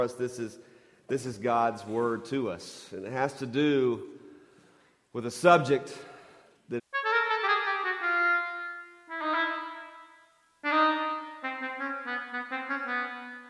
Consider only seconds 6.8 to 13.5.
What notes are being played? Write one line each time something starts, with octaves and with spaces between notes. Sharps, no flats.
C#5
A4
A#4
A4
G4
G#4
G4
F#4
F4
E4
D#4
E4
D4
D#4
C4
C4
C#4
B3
B3
C4
C#4
B3